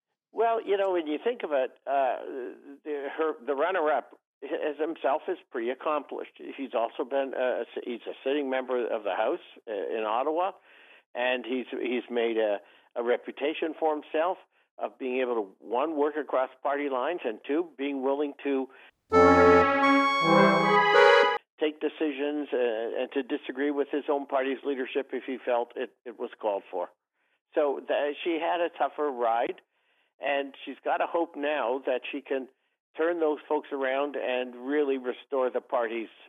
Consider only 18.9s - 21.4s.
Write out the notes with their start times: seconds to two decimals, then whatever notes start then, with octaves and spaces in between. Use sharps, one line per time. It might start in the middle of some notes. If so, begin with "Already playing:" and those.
19.12 F2 C#4 A4
19.82 C#6
20.20 E3 G3 C5
20.56 G#4 B5
20.94 A#4 B4 C#5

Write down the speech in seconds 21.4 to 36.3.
take decisions uh, and to disagree with his own party's leadership if he felt it, it was called for. So the, she had a tougher ride, and she's got a hope now that she can turn those folks around and really restore the party's